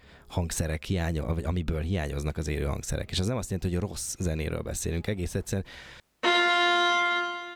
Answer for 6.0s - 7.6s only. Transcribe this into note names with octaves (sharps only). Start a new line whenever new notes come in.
F4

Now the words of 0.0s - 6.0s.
hangszerek hiánya, vagy amiből hiányoznak az élő hangszerek. És az nem azt jelenti, hogy rossz zenéről beszélünk, egész egyszerűen